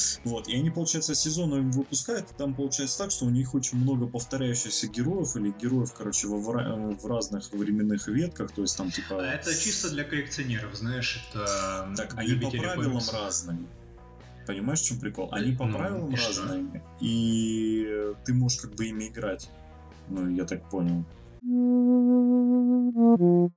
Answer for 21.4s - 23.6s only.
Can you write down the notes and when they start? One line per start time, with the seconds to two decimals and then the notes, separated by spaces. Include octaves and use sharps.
21.43 B3
22.94 A#3
23.18 F3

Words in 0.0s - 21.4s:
Вот, и они, получается, сезонами выпускают, и там получается так, что у них очень много повторяющихся героев, или героев, короче, в, в разных временных ветках, то есть там типа... А это чисто для коллекционеров, знаешь, это... Так, они по правилам комиксов. разные. Понимаешь, в чем прикол? Они по ну, правилам и разные, что? и ты можешь как бы ими играть. Ну, я так понял.